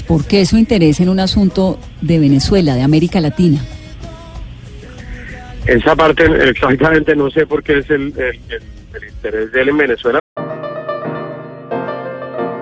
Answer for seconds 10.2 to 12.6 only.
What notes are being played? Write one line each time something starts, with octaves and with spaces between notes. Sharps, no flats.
C3 D#3 A#3 D5
D#5
D5
D#5
D5
C3 D#3 A#3 D#5
D5
C3 F3 A#3 C5
D5
C5
D5
D#5
C3 F3 A#3 D5